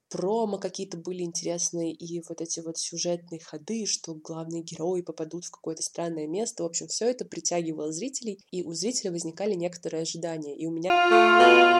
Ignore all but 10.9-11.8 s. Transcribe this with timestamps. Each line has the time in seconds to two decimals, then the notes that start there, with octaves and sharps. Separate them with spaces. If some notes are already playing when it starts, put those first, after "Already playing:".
Already playing: F4
11.10 A3
11.39 B2